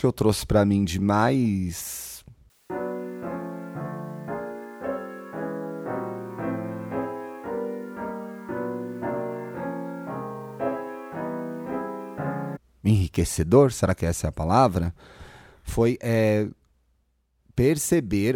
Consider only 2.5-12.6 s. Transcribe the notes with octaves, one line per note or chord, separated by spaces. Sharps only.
F#3 B3 D4
F3 A3 C#4 F4
D3 F3 A3
A#3 D4 F4 G#4
G3 C4 F4 A4 C#5
E3 G#3 C#4
A#2 G3 C4 D#4 F#4
A2 F3 A3 C4
C4 E4 G#4 C#5
G3 B3 D4 F4 A#4
G3 A#3 D#4 G4
A#2 F#3 B3 D4
C3 D#3 F#3 A#3 D4
F3 A#3 C#4
C3 D#3 G#3
C4 E4 G#4 C#5 E5
E3 G3 B3 D#4
G3 C4 E4 G#4
D3 F3 G#3 C#4 F4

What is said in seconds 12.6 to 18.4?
enriquecedor, será que essa é a palavra? Foi é, perceber